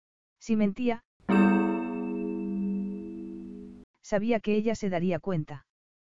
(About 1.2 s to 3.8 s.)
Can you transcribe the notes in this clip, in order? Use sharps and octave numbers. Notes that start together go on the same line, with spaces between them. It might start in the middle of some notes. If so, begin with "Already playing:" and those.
G3 B3 E4 G#4 E7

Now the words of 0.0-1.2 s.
Si mentía,